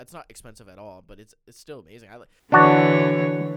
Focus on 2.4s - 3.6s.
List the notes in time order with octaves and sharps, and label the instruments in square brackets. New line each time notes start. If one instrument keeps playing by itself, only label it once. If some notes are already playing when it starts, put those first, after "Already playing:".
[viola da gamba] D3 E3 C#5 [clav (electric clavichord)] D4 F#4 D5